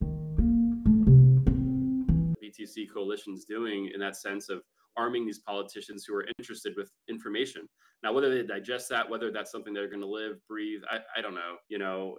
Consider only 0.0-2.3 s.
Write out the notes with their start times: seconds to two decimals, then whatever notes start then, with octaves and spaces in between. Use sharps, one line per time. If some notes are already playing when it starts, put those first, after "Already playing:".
0.01 D#3
0.38 A#3
0.86 A3
1.07 C3
1.47 C4
2.09 E3